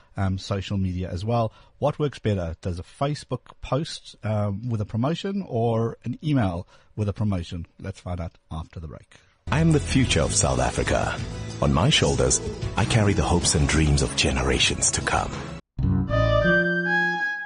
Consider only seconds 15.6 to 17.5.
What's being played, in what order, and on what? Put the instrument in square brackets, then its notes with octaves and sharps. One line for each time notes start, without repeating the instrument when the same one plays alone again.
[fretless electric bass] C2 F#2
[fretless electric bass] A1 [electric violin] D5 D#5
[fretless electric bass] F3 [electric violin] G6
[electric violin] G#5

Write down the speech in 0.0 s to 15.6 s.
um, social media as well. What works better? Does a Facebook post um, with a promotion or an email with a promotion? Let's find out after the break. I am the future of South Africa. On my shoulders, I carry the hopes and dreams of generations to come.